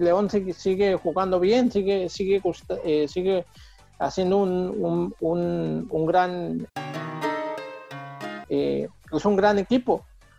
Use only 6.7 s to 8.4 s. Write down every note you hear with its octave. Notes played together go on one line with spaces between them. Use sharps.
B2 D3 C#5 G5
B2 D#3 E3
D4 D#4 G#4 A4 D#5
C5
C#3
G#3 D#4 F4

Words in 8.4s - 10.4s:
eh, es un gran equipo,